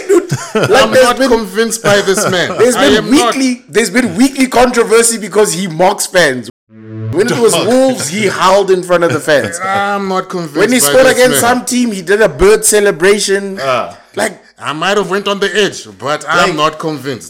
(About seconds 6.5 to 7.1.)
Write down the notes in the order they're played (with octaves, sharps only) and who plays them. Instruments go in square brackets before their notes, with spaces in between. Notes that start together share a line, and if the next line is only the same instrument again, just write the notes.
[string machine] A2